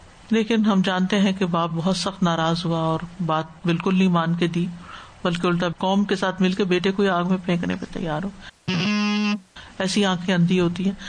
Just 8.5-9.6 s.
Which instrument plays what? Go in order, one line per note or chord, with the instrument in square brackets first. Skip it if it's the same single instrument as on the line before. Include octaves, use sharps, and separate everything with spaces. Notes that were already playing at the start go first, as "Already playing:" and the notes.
[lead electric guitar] F#3
E2
F#3
G#3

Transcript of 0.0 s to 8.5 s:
لیکن ہم جانتے ہیں کہ باپ بہت سخت ناراض ہوا اور بات بالکل نہیں مان کے دی، بلکہ الٹا قوم کے ساتھ مل کے بیٹے کو آگ میں پھینکنے پہ تیار ہو۔